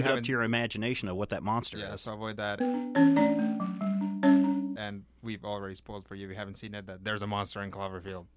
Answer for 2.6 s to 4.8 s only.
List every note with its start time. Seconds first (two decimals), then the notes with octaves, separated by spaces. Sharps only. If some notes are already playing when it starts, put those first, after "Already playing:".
Already playing: B3 B4
2.74 D4
2.95 E3 C#4 C#5
3.16 A3 D4 D5
3.39 A3
3.60 F#3
3.81 G3
4.01 D4
4.23 G3 C#4 C#5
4.44 D4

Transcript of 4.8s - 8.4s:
And we've already spoiled for you. If you haven't seen it, that there's a monster in Cloverfield.